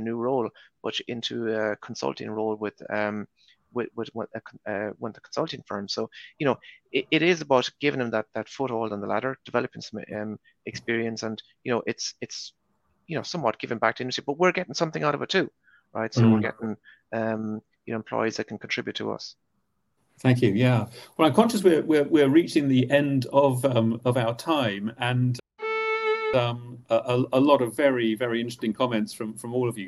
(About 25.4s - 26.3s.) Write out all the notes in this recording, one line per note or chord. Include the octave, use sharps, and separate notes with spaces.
A4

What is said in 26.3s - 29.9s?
um, a, a, lot of very very interesting comments from from all of you.